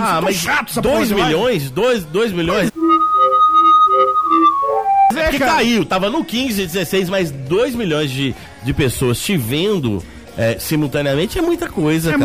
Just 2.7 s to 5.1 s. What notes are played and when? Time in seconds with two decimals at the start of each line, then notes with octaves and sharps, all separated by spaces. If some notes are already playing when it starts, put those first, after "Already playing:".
2.76 E4 D#6
3.13 G4 C5
3.50 E4
3.87 G4 C5
4.15 C#6
4.24 E4 D6
4.48 C#6
4.61 A4 C#5
4.73 G5